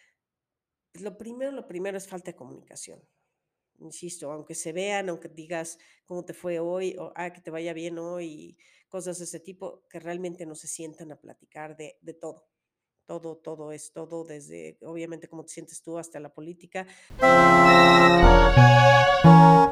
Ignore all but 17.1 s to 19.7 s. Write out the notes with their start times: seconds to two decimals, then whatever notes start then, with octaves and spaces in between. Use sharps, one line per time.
17.22 C#3 F3 C4 C5 E5
17.65 E6 A#6
18.23 E1 D4 A#4 C#5 F#5
18.57 B2 G#5
19.24 E3 C#4 A#4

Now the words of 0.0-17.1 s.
Lo primero, lo primero es falta de comunicación. Insisto, aunque se vean, aunque digas cómo te fue hoy o ah, que te vaya bien hoy, cosas de ese tipo, que realmente no se sientan a platicar de, de todo. Todo, todo es todo, desde obviamente cómo te sientes tú, hasta la política,